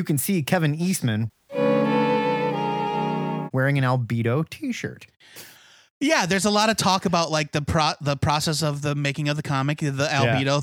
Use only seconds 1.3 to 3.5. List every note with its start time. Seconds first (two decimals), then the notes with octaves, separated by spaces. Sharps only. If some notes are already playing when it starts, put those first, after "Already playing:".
1.53 D3 F3 A3 C#4 B4 C#5
1.88 A4 B4
2.22 D3 F3 G#3
2.56 G#4 A#4
2.91 D#3 F#3 A3 C#4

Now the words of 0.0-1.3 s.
can see Kevin Eastman